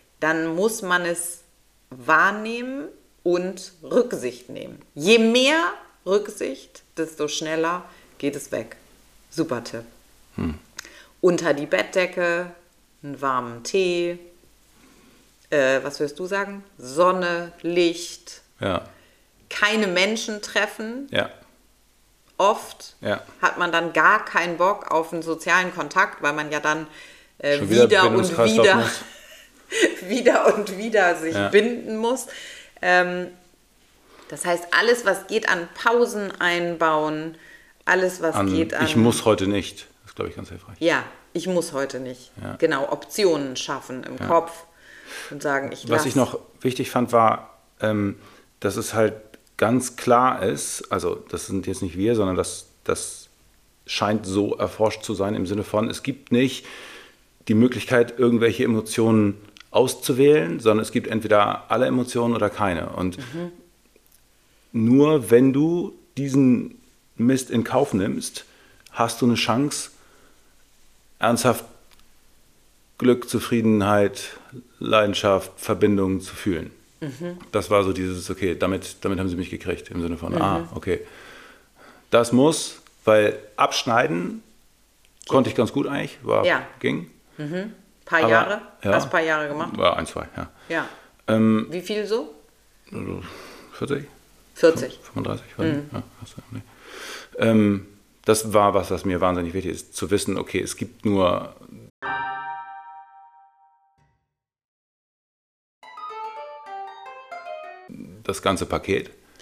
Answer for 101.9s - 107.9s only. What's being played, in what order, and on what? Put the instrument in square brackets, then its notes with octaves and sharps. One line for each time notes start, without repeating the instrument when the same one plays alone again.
[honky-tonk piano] G5 A#5 D6 E6 G6 A6
[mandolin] B5
D#6
A4
A#4
D5
G4
A#5
C5
F5
D#5
F#4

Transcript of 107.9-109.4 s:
das ganze Paket.